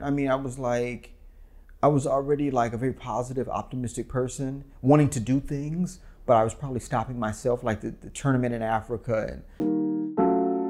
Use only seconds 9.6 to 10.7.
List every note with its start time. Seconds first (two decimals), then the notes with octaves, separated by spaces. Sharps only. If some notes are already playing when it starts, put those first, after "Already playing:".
Already playing: D#3 G3 A#3
10.17 F#3 A3 C#4 F4 A4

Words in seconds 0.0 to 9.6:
I mean, I was like I was already like a very positive, optimistic person, wanting to do things, but I was probably stopping myself, like the, the tournament in Africa and